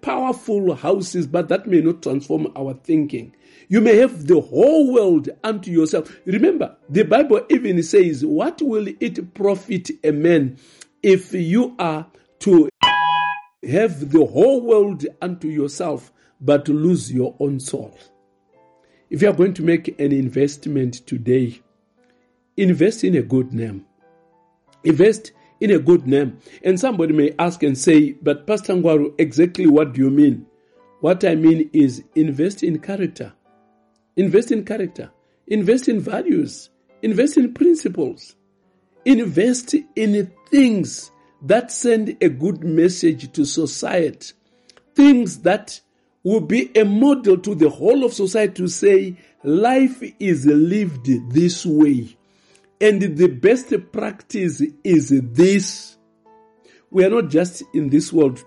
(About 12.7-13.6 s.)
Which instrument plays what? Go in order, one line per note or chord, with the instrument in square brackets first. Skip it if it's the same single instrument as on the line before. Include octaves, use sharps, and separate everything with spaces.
[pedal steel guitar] G#5 B5